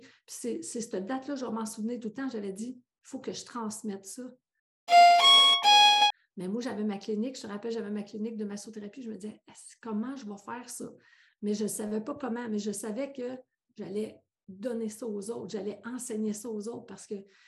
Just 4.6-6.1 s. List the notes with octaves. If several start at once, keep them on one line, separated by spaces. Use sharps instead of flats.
F5
C#6
G#5